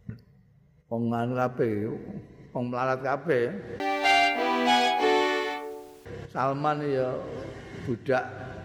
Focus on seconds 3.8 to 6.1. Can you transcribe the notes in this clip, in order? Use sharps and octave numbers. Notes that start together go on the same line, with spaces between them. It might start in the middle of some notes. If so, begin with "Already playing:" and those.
Already playing: D4 G4
F5 G5
B3 E4 G4
F#5 G#5
D4 F#4 A4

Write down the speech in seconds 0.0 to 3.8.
wong anu kabeh wong melarat kabeh.